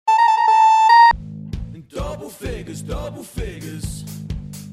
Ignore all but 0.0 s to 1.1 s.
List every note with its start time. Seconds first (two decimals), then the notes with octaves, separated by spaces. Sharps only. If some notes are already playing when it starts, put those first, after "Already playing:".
0.08 A5
0.18 A#5
0.28 A5
0.38 A#5
0.48 A5
0.89 A#5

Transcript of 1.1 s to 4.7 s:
Double figures, double figures.